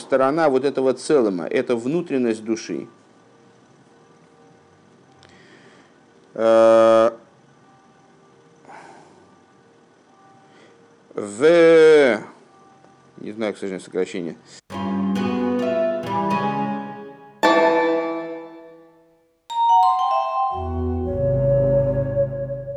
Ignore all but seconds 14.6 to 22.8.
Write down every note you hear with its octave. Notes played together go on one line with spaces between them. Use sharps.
G2 C#4 F4
B3 F#4 G#4
F4 E5
E3 G3
C#3 G#3 C#4
E3 A5
A#5
F#5
C6
G5
E5
E2 F#4
G#1 C3 C#5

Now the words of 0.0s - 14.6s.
сторона вот этого целого, это внутренность души. Э, в не знаю, к сожалению, сокращение.